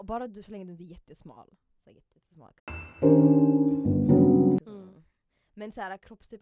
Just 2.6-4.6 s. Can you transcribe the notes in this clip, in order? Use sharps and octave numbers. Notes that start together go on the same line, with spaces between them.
E7
D#3 C#4 D4 G4 A#4 C5
G1
C#3 F#3 G3 B3 C4 D4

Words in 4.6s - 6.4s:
Mm. mm. Men så här, kroppstyp